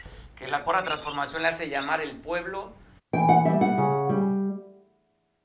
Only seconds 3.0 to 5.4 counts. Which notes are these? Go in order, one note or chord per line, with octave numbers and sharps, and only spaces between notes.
E3 G5
F#5
G3 E5
F#5
C#3
G3